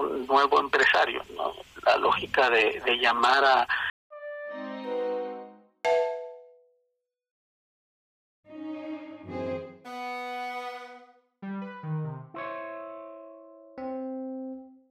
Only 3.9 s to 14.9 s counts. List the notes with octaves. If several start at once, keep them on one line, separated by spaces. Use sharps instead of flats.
D5
G#3 C4 D#4
F#4 B4
B4 E5 F#5 A5
C#4 D#4
F#2 E3 C4 G#4 C5
B3
G3
B4
D#3
C3
E4 C5 C#5
C4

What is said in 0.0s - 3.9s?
nuevo empresario? ¿no? La lógica de, llamar a,